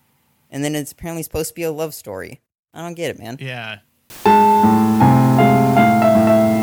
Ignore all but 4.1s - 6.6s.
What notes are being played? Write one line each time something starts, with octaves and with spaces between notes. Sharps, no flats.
G#3 A5
A2
C3 G#5
G#3 F5
A2 F5
E5
A2
E5